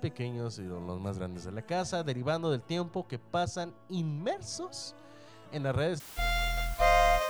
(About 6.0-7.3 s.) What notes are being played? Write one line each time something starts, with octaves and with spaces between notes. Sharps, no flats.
E1 F5
D1 C5 D#5 F5